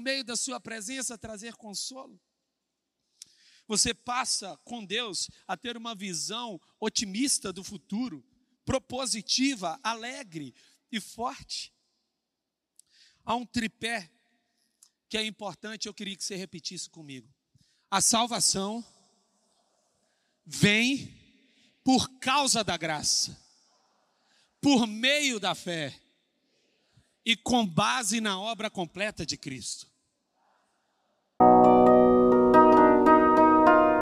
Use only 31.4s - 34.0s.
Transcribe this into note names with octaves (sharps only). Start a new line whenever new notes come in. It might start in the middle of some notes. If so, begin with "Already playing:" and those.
Already playing: B2 F#3 D#4
D5
D#5
A#4
D#4
D4 D#4
D#4
D#4
F4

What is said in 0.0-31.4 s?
meio da sua presença, trazer consolo. Você passa com Deus a ter uma visão otimista do futuro, propositiva, alegre e forte. Há um tripé que é importante, eu queria que você repetisse comigo. A salvação vem por causa da graça, por meio da fé e com base na obra completa de Cristo.